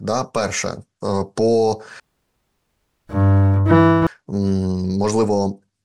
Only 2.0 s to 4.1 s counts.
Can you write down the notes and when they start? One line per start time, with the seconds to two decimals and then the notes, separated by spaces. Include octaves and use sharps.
3.10 G2
3.67 E3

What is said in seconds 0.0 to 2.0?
Да? Перше, е, по